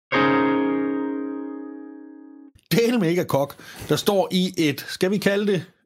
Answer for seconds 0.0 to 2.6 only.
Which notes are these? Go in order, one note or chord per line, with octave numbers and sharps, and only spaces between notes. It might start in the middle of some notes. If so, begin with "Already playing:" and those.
C#4 D#4 G#4 A#4 C5 C#5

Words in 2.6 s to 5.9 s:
del mega kok, der står i et, skal vi kalde det,